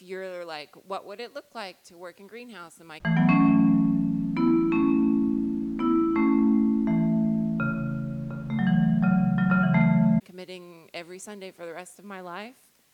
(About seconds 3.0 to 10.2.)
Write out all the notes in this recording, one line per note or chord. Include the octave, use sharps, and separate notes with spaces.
E3 A3
F#3 B3
A3 C#4
B3 E4
A3 C#4
B3 E4
A3 C#4
E3 A3
C#3
C#3
A3
F#3
E3
C#3 F#3
C#3 F#3
C#3 F#3
E3
E3 A3